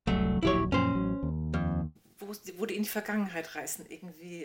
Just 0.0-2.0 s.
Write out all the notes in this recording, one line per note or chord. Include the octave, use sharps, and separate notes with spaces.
F1 C2 F#3 A3
D1 A#1 F#3 E4 G4 C#5
F#2 A#2 F3 C#4 C5
A1 F#3
D#2
F2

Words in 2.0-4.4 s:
wo, wo die in die Vergangenheit reisen, irgendwie.